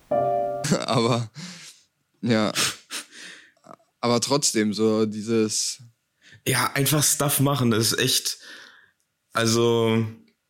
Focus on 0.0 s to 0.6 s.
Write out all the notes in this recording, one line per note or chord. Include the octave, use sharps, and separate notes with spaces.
C3 D5 F5